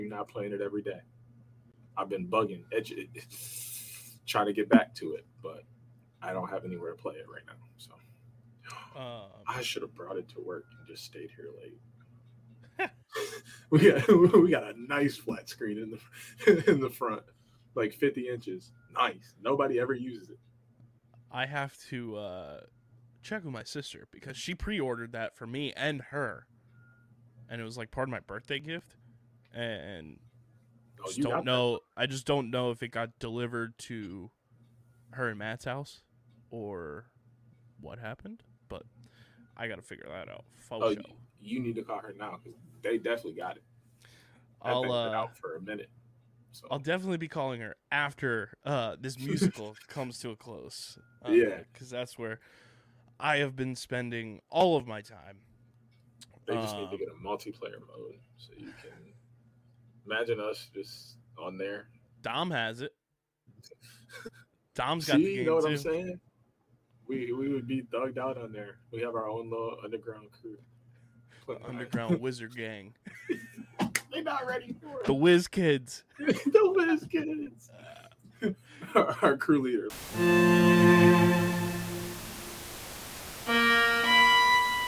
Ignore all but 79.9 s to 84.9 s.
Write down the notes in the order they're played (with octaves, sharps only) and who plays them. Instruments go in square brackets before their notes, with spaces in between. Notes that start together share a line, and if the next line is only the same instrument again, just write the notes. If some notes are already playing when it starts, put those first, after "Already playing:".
[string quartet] A2 F3 A5
[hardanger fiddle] A#3
B5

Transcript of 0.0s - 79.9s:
you're not playing it every day. I've been bugging, trying to get back to it, but I don't have anywhere to play it right now. So Um, I should have brought it to work and just stayed here late. we got we got a nice flat screen in the in the front, like 50 inches. Nice. Nobody ever uses it. I have to uh, check with my sister because she pre-ordered that for me and her, and it was like part of my birthday gift. And Oh, just don't that? know. I just don't know if it got delivered to her and Matt's house or what happened. But I got to figure that out. Faux Oh, show. You, need to call her now because they definitely got it. That I'll uh, out for a minute. So I'll definitely be calling her after uh, this musical comes to a close. Uh, Yeah. because that's where I have been spending all of my time. they just need to um, get a multiplayer mode so you can imagine us just on there. Dom has it. Dom's got the game you know what too. I'm saying? We we would be thugged out on there. We have our own little underground crew. Underground Wizard Gang, They're not ready for it. the. Whiz Kids. the Whiz Kids. our, our crew leader,